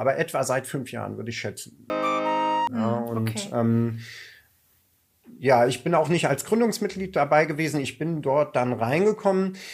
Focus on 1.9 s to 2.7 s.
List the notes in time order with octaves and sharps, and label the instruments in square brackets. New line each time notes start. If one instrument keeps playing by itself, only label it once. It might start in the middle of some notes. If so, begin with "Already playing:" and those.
Already playing: [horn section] D#3 G#3 C4 D#4
[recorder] D6
A#5